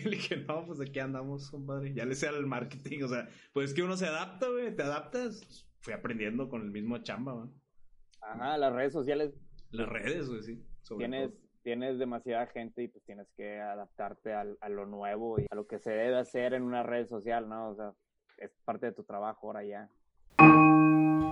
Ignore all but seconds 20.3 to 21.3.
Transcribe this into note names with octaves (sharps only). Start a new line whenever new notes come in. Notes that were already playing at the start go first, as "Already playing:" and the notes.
D#3 D#4 G5 C#6 D#7